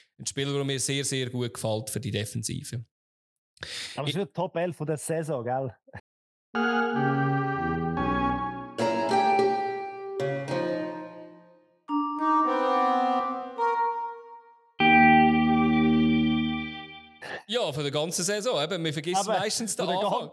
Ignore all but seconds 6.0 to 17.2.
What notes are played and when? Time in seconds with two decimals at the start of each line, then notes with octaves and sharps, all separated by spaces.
6.55 A#3 G#4 F#5 F6
6.96 C#3 G4
7.57 E2
7.97 B1 C#4 G#5
8.78 F#2 E4 G#4 A#4 A#5
9.09 A3 G4 G5
9.39 G4
10.20 C#3
10.48 F3 D#4
11.88 D4 A#5 D6
12.19 D#4 D6
12.45 B3 C4
13.58 A#4 A#5 C#6
14.80 D#2 G4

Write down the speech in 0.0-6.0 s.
ein Spieler, der mir sehr, sehr gut gefällt für die Defensive. Aber es ist Top 11 von der Saison, gell?